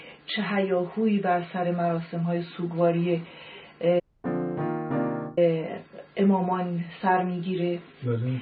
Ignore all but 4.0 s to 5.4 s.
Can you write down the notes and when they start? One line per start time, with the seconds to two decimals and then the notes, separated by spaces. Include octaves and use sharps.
4.24 D3 F3 C4
4.57 D#3 A#3 F4
4.90 C3 D#3 A#3 D4 F4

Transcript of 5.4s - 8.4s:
امامان سر می‌گیره بله.